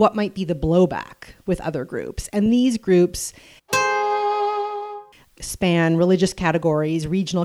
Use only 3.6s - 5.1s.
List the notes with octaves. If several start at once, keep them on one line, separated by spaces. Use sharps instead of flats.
G#4 C5